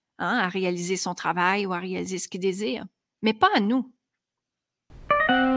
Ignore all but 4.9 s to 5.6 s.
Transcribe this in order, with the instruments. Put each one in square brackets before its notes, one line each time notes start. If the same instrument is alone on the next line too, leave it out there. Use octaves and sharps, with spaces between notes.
[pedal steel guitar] D5
D#5
[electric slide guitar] C4 [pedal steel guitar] F#5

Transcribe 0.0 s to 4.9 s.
hein, à réaliser son travail ou à réaliser ce qu'il désire, mais pas à nous.